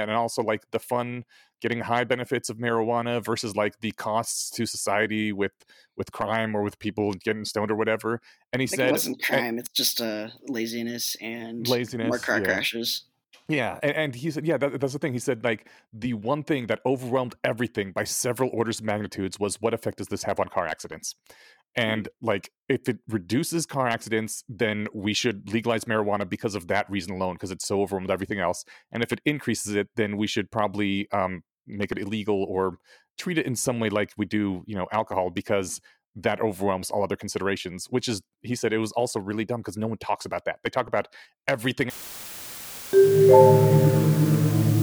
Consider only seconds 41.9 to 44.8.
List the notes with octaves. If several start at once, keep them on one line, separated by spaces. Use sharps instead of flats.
A2 D3 D#3 G4
C5 D#5 A5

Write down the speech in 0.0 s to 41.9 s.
and also like the fun getting high benefits of marijuana versus like the costs to society with with crime or with people getting stoned or whatever. And he said it wasn't crime. It's just uh, laziness and Laziness, more car yeah. crashes. Yeah, and, and he said, yeah, that, that's the thing. He said, like, the one thing that overwhelmed everything by several orders of magnitudes was what effect does this have on car accidents? And like, if it reduces car accidents, then we should legalize marijuana because of that reason alone, because it's so overwhelmed everything else. And if it increases it, then we should probably um, make it illegal or treat it in some way like we do, you know, alcohol, because that overwhelms all other considerations. Which is, he said, it was also really dumb because no one talks about that. They talk about everything